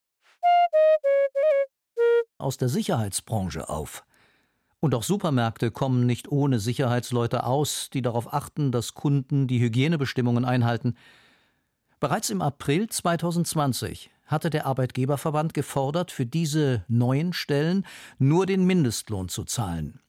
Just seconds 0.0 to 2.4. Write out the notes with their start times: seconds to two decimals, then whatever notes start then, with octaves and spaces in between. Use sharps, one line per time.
0.43 F5
0.73 D#5
1.04 C#5
1.35 C#5
1.43 D#5
1.51 C#5
1.97 A#4